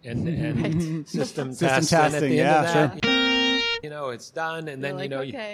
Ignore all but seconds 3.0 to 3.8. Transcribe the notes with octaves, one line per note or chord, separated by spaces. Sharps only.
A#3 C4 A#4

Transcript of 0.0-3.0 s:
end to end system test, testing, and at the yeah, end of that, sure.